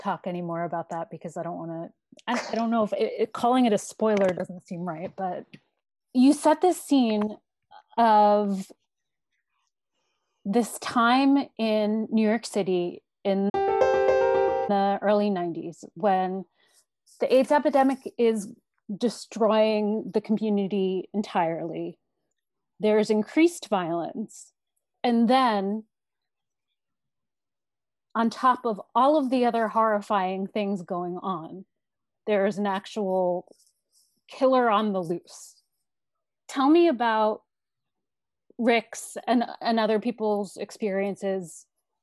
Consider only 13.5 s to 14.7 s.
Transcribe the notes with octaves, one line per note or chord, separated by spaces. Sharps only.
G4
A4
C5
G4
C5
A#4
G4
G4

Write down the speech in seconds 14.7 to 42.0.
the early 90s when the AIDS epidemic is destroying the community entirely. There's increased violence. And then on top of all of the other horrifying things going on, there is an actual killer on the loose. Tell me about Rick's and, and other people's experiences